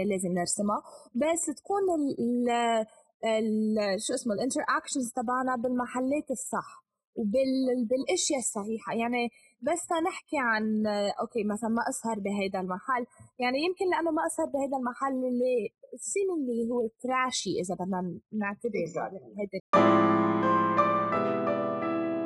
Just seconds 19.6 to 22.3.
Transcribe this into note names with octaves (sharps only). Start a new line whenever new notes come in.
A2 F3 G#3 C4 E4 D5 D6
C5 C6
D5 D6
C3 G#3 B3 E4 E5 E6
D5 D6
E4 E5